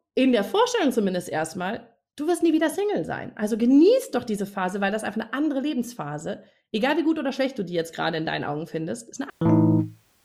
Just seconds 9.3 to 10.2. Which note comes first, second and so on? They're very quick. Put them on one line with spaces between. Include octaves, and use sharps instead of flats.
E3 A2 D#4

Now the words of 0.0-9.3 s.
in der Vorstellung zumindest erstmal, du wirst nie wieder Single sein. Also genieß doch diese Phase, weil das einfach eine andere Lebensphase, egal wie gut oder schlecht du die jetzt gerade in deinen Augen findest, ist eine